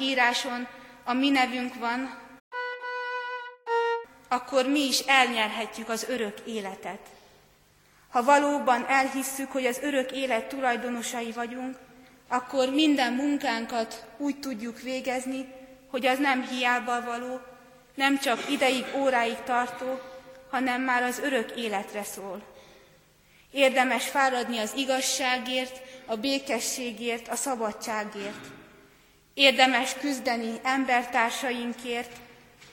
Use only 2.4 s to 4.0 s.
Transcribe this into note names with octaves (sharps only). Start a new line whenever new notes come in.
B4
B4
A#4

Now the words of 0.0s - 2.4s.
íráson a mi nevünk van,